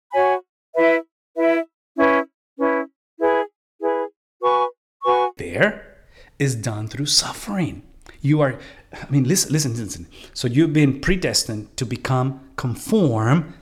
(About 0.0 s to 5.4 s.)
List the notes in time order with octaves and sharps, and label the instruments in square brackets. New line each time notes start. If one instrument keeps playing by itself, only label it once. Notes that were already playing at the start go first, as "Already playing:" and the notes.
[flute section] F#4 C#5 G#5 B5
E4 B4 E5
E4 B4 E5
C#4 E4 B4
C#4 E4 B4
E4 G#4 B4
E4 G#4 B4
F#4 B4 G#5 C#6
F#4 B4 G#5 C#6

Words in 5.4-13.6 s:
there is done through suffering. You are, I mean, listen, listen, listen. So you've been predestined to become conform.